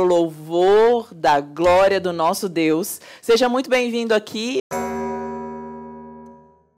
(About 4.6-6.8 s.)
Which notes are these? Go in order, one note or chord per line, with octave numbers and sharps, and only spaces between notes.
D#2 C#3 F#5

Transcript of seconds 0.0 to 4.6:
louvor da glória do nosso Deus. Seja muito bem-vindo aqui.